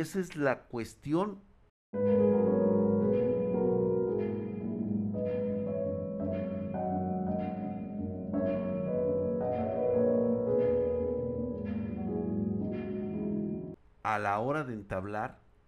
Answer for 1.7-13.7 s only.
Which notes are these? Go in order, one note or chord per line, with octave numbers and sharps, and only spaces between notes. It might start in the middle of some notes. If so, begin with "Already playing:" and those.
G#2 B4
G#1 A#4
G#4
F#3 F#4 A#4
B3 A#4 C#5
G#2
G#1
B2 G#4 B4
B1
F#3
B1 F#4 A#4
B2
B1
G#2 E4 G#4
A#1
F#3
A#1 E4
G#2
A#1
F#2 B4 D#5
G#1
E3
G#1 C#5 E5
F#2
G#1
F#2 C#5 E5
G#1
D#3
F#3 D#5 F#5
F#2
G#1
F#2 D#5 F#5
G#1
C#3
G#1
F#2
G#1
F#2 C#5 E5
F#1
D#3
F#1 B4 D#5
F#2
F#1
A#2 D#5 F#5
A#1 C#5 E5
A#3 B4 D#5
A#1 A#4 C#5
A#2
A#1
B2 G#4 B4
E2
A#3
E2
B2
E2
G#2
A#1
F#3
F#4
A#1 E4 G#4
G#2
A#1
C#3 D#4 F#4
C#2
E3
F#4
C#2 E4
C#3
C#2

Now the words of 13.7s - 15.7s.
a la hora de entablar